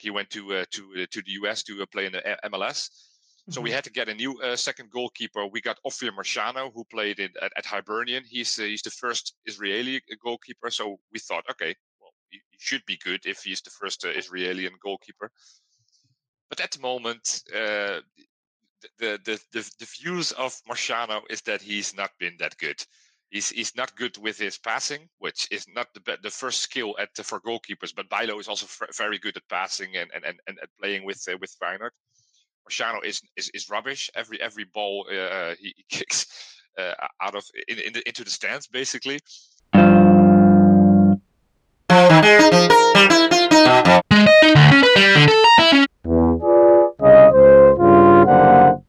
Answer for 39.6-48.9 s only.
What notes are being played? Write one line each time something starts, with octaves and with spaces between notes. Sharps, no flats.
G2 F3
F3
D#3
G#3
D#4
F3
A#4
G3
E4
F4
D#4
B2
F2
G#3
D#5
D#4
D2
C#4
B4
G3
D3
A4
A#5
E4
C#4
E2
F4 G#4 B4 D5
C2 C#3 G#4 D#5
C#2 C5
G2 C#3 F4
F#1 D3 G3 A#3 C5 F#5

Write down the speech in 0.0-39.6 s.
He went to uh, to uh, to the US to uh, play in the MLS. Mm-hmm. So we mm-hmm. had to get a new uh, second goalkeeper. We got Ofir Marciano, who played in, at, at Hibernian. He's uh, he's the first Israeli goalkeeper. So we thought, okay, well, he, he should be good if he's the first Israeli goalkeeper. But at the moment, the, the, the, the views of Marciano is that he's not been that good. He's, he's not good with his passing, which is not the the first skill at for goalkeepers. But Bijlow is also f- very good at passing and and, and, and playing with uh, with Feyenoord. Marciano is, is is rubbish. Every every ball uh, he, he, kicks uh, out of in, in the, into the stands basically.